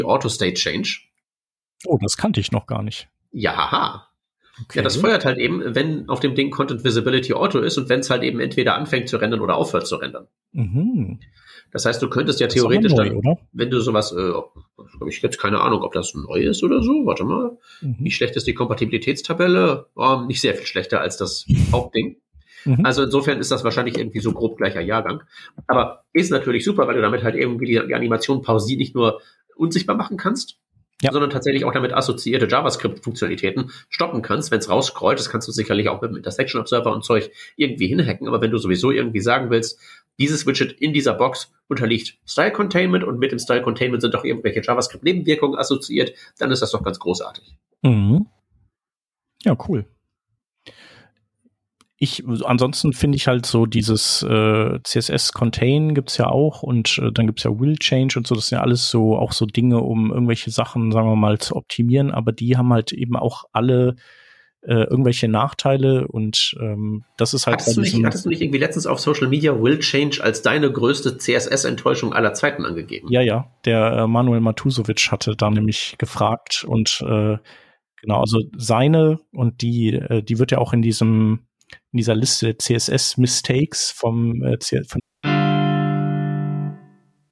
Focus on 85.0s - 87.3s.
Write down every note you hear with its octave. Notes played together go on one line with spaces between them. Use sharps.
D3 G3 F4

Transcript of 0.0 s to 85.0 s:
Auto State Change. Oh, das kannte ich noch gar nicht. Ja, haha. Okay. Ja, das feuert halt eben, wenn auf dem Ding Content Visibility Auto ist und wenn es halt eben entweder anfängt zu rendern oder aufhört zu rendern. Mhm. Das heißt, du könntest ja theoretisch neu, dann, oder? wenn du sowas, äh, habe ich jetzt keine Ahnung, ob das neu ist oder so. Warte mal. Mhm. Wie schlecht ist die Kompatibilitätstabelle? Oh, nicht sehr viel schlechter als das Hauptding. Mhm. Also insofern ist das wahrscheinlich irgendwie so grob gleicher Jahrgang. Aber ist natürlich super, weil du damit halt irgendwie die, die Animation pausiert nicht nur unsichtbar machen kannst, ja. sondern tatsächlich auch damit assoziierte JavaScript-Funktionalitäten stoppen kannst. Wenn es rausscrollt, das kannst du sicherlich auch mit dem Intersection Observer und Zeug irgendwie hinhacken. Aber wenn du sowieso irgendwie sagen willst, dieses Widget in dieser Box unterliegt Style Containment und mit dem Style Containment sind doch irgendwelche JavaScript-Nebenwirkungen assoziiert, dann ist das doch ganz großartig. Mhm. Ja, cool. Ich, ansonsten finde ich halt so dieses äh, CSS Contain gibt's ja auch und äh, dann gibt's ja Will Change und so, das sind ja alles so auch so Dinge, um irgendwelche Sachen, sagen wir mal, zu optimieren, aber die haben halt eben auch alle äh, irgendwelche Nachteile und ähm, das ist halt. Hattest du, nicht, hattest du nicht irgendwie letztens auf Social Media Will Change als deine größte CSS-Enttäuschung aller Zeiten angegeben? Ja, ja. Der äh, Manuel Matusovic hatte da nämlich gefragt und äh, genau, also seine und die, äh, die wird ja auch in diesem in dieser Liste CSS-Mistakes vom, äh, von